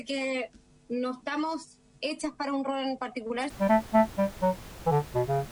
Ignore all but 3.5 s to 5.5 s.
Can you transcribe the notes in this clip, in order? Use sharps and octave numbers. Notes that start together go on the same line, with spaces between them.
G3
A3
A3
G3
F#3
E3
D3
B2
C#3